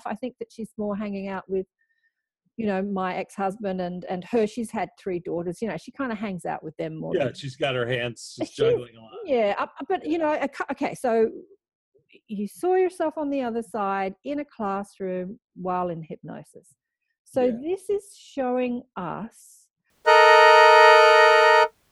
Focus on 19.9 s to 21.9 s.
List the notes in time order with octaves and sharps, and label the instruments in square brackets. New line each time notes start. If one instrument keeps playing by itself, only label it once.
[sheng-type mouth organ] A4 A#4 D#5 A#5 F#6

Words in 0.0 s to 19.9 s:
I think that she's more hanging out with, you know, my ex-husband and and her. She's had three daughters. You know, she kind of hangs out with them more. yeah, than, she's got her hands She's- juggling a lot. yeah, but you know, okay, so you saw yourself on the other side in a classroom while in hypnosis. So Yeah. this is showing us